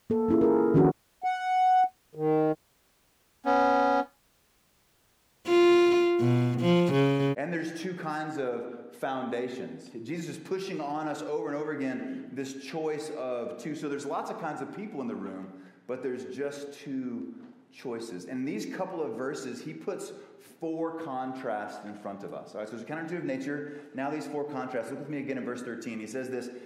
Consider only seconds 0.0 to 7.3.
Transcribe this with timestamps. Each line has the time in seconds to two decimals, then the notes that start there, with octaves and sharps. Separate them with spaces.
0.10 A#3 A4
0.28 A#3 C#4 E4 F4 G#4
0.41 G#4 A#4
0.74 D#3 F3 C#4 D4 F#4
1.24 F#5
2.15 D#3
3.45 B3 C#4
5.47 F4
6.20 B2
6.61 F3
6.93 C#3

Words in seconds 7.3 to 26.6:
And there's two kinds of foundations. Jesus is pushing on us over and over again this choice of two. So there's lots of kinds of people in the room, but there's just two choices. And in these couple of verses, he puts four contrasts in front of us. All right, so there's a counterintuitive nature. Now these four contrasts. Look with me again in verse 13. He says this